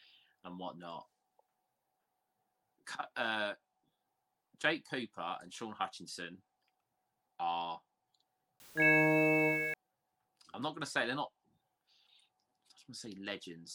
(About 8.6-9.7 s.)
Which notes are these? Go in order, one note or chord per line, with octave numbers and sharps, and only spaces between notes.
D#3 G#6 C#7 E7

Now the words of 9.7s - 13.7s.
I'm not going to say they're not. I'm going to say legends.